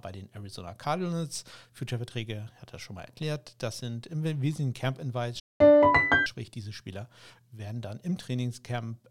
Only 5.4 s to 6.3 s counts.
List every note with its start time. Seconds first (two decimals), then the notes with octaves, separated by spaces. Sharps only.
5.60 D4
5.83 B5
5.94 B6
6.12 G6